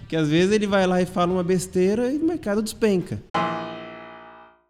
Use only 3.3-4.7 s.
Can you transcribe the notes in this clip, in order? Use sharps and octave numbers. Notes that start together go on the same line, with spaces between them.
A#1 E3 C6